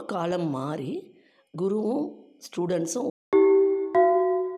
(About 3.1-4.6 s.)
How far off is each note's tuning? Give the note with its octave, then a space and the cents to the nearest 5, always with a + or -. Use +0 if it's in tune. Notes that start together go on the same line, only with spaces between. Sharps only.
E4 -40 G4 -10
F#4 +0 F5 -35